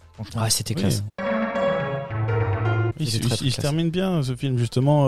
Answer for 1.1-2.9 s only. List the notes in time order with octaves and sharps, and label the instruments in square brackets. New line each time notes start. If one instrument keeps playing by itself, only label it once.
[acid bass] G3 [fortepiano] C#5
[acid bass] A#3
A3
A#3
[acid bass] G3 [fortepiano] C#5
[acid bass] E3
C#3
A2
[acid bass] A2 [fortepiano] A#4
[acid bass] G2
A2
[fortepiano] F4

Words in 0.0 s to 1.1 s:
Franchement. Ah, c'était Oui, classe.